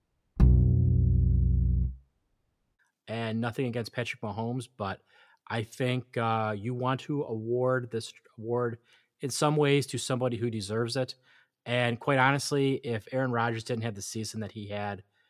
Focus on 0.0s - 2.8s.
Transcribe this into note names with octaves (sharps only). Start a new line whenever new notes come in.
B1 F2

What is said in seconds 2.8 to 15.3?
and nothing against Patrick Mahomes, but I think uh, you want to award this award in some ways to somebody who deserves it. And quite honestly, if Aaron Rodgers didn't have the season that he had,